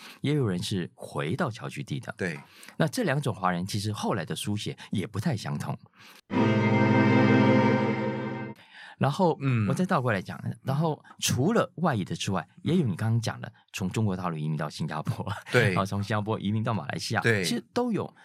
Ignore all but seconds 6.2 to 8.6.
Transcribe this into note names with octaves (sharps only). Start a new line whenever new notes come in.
A2 C3 G#3 C4 A#4 C5